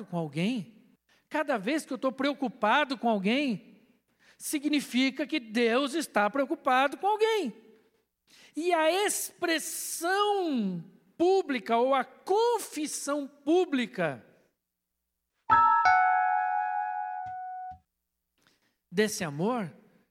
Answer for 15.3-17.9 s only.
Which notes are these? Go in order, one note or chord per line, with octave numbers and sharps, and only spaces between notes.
A5 A#5 E6 G#6
F#5 G#5